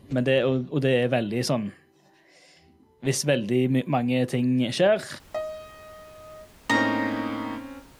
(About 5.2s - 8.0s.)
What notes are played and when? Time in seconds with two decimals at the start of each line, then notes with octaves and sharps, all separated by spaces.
5.34 D#5
6.70 A2 A#3 C4 C#4 D#4 A#5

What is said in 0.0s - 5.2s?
det, og, og det er veldig sånn Hvis veldig mange ting skjer,